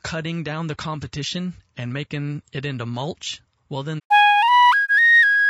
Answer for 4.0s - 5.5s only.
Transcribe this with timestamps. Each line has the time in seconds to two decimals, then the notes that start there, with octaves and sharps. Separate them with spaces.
4.11 G#5
4.42 A#5
4.48 B5
4.73 G#6
4.89 G#6
4.98 A#6
5.23 G#6